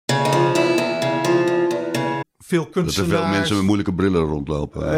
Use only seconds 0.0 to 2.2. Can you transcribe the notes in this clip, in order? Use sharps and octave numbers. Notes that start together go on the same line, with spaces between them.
C#3
D#4
F3
E2 E4
E2
C#3
F3
E2
E2
C#3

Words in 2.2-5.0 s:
veel kunstenaars. Dat er veel mensen met moeilijke brillen rondlopen.